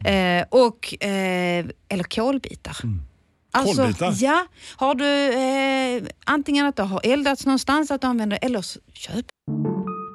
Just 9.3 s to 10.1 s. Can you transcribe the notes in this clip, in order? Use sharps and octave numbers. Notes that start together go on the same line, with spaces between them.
D3 A3 D#4
F#3 G3 F4 A4
D#6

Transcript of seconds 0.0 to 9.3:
Eh, och, eh, eller kolbitar. Alltså, Kolbitar? ja. Har du eh, antingen att det har eldats någonstans, att du använder eller så köp